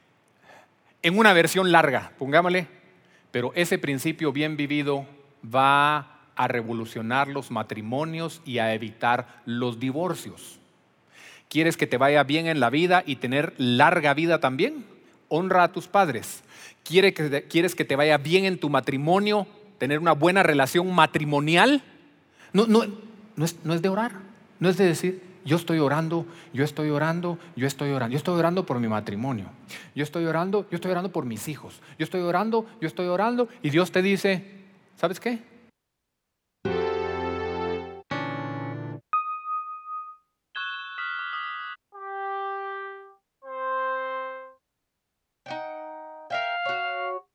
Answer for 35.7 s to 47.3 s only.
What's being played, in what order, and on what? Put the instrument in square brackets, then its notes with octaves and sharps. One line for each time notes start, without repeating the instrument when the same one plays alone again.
[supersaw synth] F2 A4 [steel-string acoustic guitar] F#4 G4 C5
[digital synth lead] A#2 [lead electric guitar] D3 E3 [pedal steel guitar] C#4 [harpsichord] D4
[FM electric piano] D#6
[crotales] C#6 E6 F#6 G#6 E7 G7
C#6
C#6 D#6 F6 B6 E7
D6
D#6
[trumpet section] G4
C4 C5
[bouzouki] D#4 F#5 G5
[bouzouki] A#4 E5 G5 [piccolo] F5
[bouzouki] F#4 C#5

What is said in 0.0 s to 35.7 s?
en una versión larga, pongámosle, pero ese principio bien vivido va a revolucionar los matrimonios y a evitar los divorcios. ¿Quieres que te vaya bien en la vida y tener larga vida también? Honra a tus padres. ¿Quieres que te vaya bien en tu matrimonio, tener una buena relación matrimonial? No, no, no, es, no es de orar, no es de decir, yo estoy orando, yo estoy orando, yo estoy orando. Yo estoy orando por mi matrimonio. Yo estoy orando, yo estoy orando por mis hijos. Yo estoy orando, yo estoy orando. Y Dios te dice, ¿sabes qué?